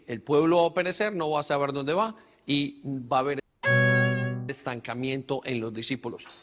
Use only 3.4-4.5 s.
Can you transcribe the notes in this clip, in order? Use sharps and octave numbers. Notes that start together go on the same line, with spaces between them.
B2 G3 C#5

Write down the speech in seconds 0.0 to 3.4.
El pueblo va a perecer, no va a saber dónde va y va a haber